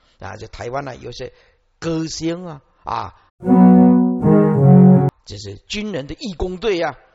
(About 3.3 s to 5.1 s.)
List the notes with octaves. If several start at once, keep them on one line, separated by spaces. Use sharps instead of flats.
F#3 B3
D#3 G#3
C#3 F#3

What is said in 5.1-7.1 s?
就是军人的义工队啊，